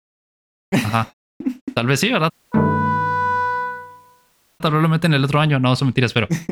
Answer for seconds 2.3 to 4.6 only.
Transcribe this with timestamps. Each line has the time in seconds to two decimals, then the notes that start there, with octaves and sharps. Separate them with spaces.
2.54 G2 D#3 A3 B4